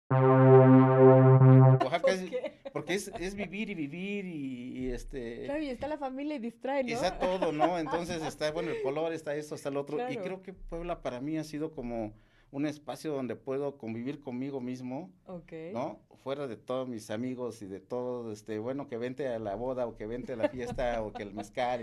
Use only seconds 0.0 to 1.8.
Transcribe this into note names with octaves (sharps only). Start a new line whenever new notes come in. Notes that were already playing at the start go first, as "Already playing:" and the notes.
C3
C3